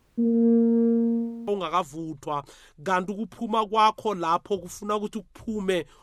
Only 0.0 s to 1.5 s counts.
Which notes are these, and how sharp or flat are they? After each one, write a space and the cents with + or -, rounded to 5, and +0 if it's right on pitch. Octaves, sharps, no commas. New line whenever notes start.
A#3 -10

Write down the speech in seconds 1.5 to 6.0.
ungakavuthwa. Kanti ukuphuma kwakho lapho kufuna ukuthi kuphume